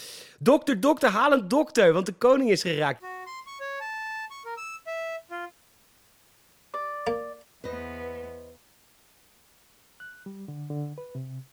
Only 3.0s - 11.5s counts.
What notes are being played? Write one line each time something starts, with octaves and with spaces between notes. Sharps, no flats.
F#4
C6
C#6
C#5
A5
C#6
A#4
E6
E5
F4
D5
A#3
E2 B3 B4 C5 D#5
F#6
G3
D3
D3
B4
C3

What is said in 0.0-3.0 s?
Dokter, dokter, haal een dokter, want de koning is geraakt.